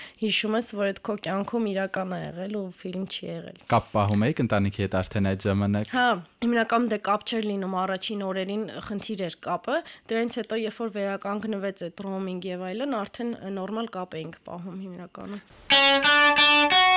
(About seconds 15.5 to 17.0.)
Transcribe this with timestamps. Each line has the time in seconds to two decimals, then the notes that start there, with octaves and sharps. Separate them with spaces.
15.72 C#4
16.04 D4
16.38 D4
16.72 F#4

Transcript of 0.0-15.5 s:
հիշում ես, որ այդ քո կյանքում իրական է եղել ու ֆիլմ չի եղել։ Կապ պահում եք ընտանիքի հետ արդեն այդ ժամանակ։ Հա, հիմնական դե կապ չէր լինում առաջին օրերին խնդիր էր կապը, դրանից հետո երբ որ վերականգնվեց այդ ռոմինգ եւ այլն, արդեն նորմալ կապ էինք պահում հիմնականում։